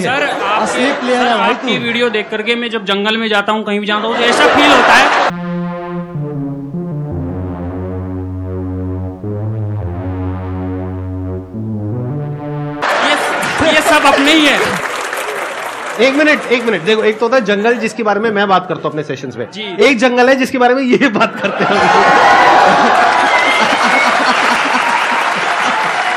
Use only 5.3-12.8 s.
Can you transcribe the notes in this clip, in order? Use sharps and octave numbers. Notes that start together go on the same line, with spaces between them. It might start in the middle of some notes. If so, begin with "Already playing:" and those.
Already playing: F3
D3
C#3
F3
D3
F2
F#2
F2
F#2
G#2
A2
G#2
F2
F#2
A2
G#2
B2
D3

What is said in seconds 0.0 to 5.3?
है। सर असली player है भाई आपकी वीडियो देख करके मैं जब जंगल में जाता हूँ कहीं भी जाता हूँ तो ऐसा फील होता है